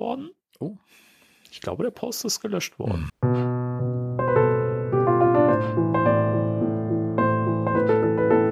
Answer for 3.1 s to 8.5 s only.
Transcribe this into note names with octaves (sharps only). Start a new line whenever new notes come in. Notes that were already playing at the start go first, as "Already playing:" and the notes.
B2
B2
C5
B4
B2 A4
B2 G4
F4
F4
D4
A2 C5
E3
C5
A2 D5
E3
A2
E3
A2 C5
E3
C5
A2 B4
A4
E3 A4
B4
A2 A4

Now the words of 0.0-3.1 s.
worden? Oh. Ich glaube, der Post ist gelöscht worden.